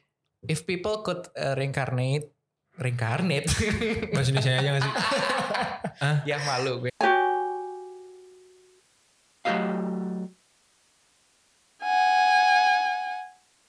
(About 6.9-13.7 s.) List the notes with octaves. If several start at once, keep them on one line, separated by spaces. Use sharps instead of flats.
F#4 G4 C#5 G#5
F#3 A3 F#4 G4 D#5 F5
F#5 G#5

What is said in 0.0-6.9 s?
If people could uh, reincarnate, reincarnate, Bahasa Indonesia aja gak sih? yang malu gue.